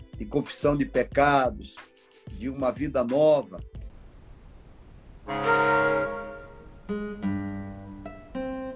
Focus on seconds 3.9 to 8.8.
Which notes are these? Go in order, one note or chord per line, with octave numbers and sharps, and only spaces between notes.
G#2 C#3
A#4
G#3
G2
E5
C4